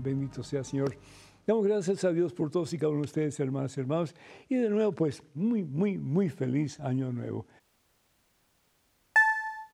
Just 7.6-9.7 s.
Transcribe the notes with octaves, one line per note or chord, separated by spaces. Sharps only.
A5